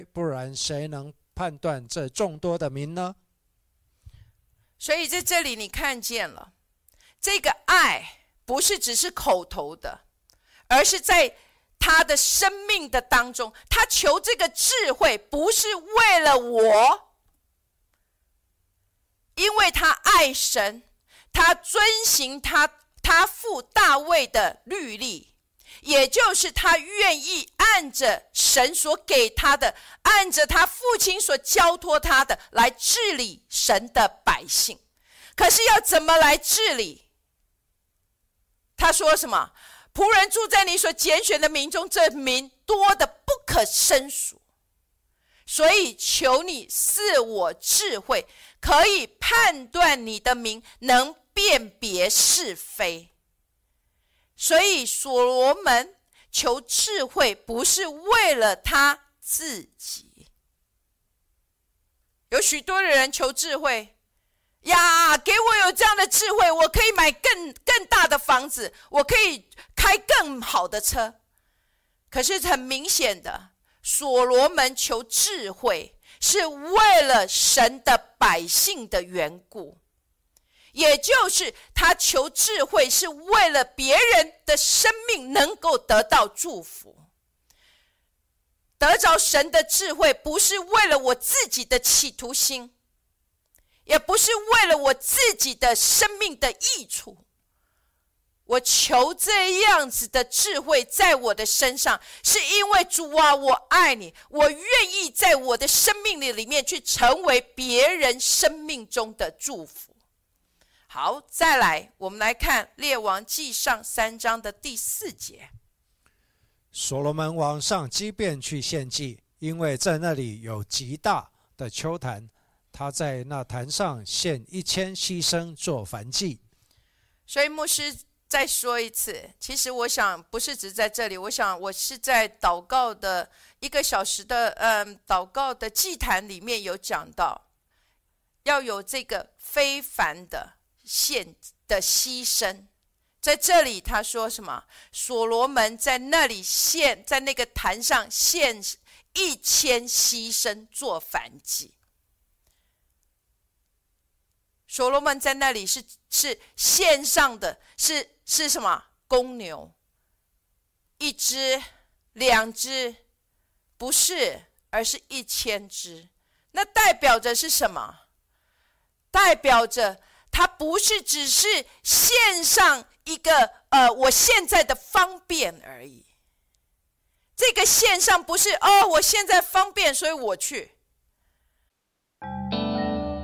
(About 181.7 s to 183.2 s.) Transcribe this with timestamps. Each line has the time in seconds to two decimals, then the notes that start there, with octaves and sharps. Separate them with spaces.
182.22 E2 C3 G3
182.52 A3 B3 D4
182.75 D2 A#6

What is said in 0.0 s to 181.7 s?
不然，谁能判断这众多的民呢？所以在这里，你看见了这个爱，不是只是口头的，而是在他的生命的当中，他求这个智慧，不是为了我，因为他爱神，他遵行他他父大卫的律例。也就是他愿意按着神所给他的，按着他父亲所交托他的来治理神的百姓。可是要怎么来治理？他说什么？仆人住在你所拣选的民中，这民多的不可胜数，所以求你赐我智慧，可以判断你的名，能辨别是非。所以，所罗门求智慧，不是为了他自己。有许多的人求智慧，呀，给我有这样的智慧，我可以买更更大的房子，我可以开更好的车。可是很明显的，所罗门求智慧，是为了神的百姓的缘故。也就是他求智慧，是为了别人的生命能够得到祝福，得着神的智慧，不是为了我自己的企图心，也不是为了我自己的生命的益处。我求这样子的智慧在我的身上，是因为主啊，我爱你，我愿意在我的生命里里面去成为别人生命中的祝福。好，再来，我们来看《列王记上》三章的第四节。所罗门王上基遍去献祭，因为在那里有极大的丘坛，他在那坛上献一千牺牲做燔祭。所以牧师再说一次，其实我想不是只在这里，我想我是在祷告的一个小时的嗯祷告的祭坛里面有讲到。要有这个非凡的献的牺牲。在这里，他说什么？所罗门在那里献，在那个坛上献一千牺牲做燔祭。所罗门在那里是是献上的，是是什么？公牛，一只、两只，不是，而是一千只。那代表着是什么？代表着它不是只是献上。一个呃，我现在的方便而已。这个线上不是哦，我现在方便，所以我去。